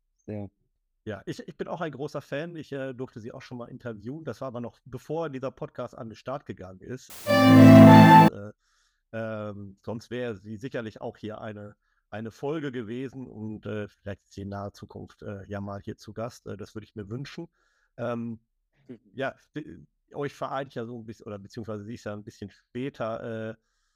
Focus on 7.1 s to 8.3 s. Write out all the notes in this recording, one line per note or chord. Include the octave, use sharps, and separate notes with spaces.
A2 E3 C4 D5
E5
A5